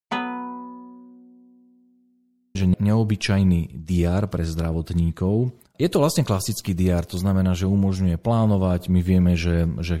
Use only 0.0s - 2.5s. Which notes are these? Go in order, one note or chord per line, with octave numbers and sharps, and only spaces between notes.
F#3 B3 B4